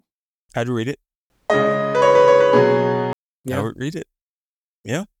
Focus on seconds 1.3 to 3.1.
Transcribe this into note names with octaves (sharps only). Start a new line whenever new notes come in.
C#3 G#3 D#5
B4
C#5
B4
C#5
B4
B2 F#3 G#4